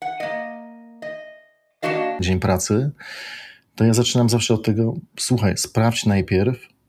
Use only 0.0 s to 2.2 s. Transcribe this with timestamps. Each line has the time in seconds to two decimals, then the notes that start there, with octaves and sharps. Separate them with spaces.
0.02 F#5
0.20 A#3 D#5
1.02 D#5
1.82 A#3 B3 D4 F#4 D#5 F5